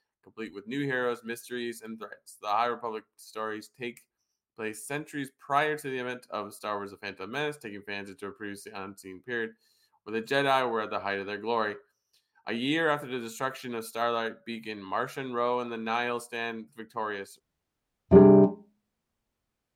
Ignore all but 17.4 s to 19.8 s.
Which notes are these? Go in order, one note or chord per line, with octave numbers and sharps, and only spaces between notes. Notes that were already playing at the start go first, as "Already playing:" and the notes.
C3 G3 D4 G#4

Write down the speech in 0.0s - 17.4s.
complete with new heroes, mysteries, and threats. The High Republic stories take place centuries prior to the event of Star Wars The Phantom Menace, taking fans into a previously unseen period where the Jedi were at the height of their glory. A year after the destruction of Starlight Beacon, Marchion Ro and the Nihil stand victorious,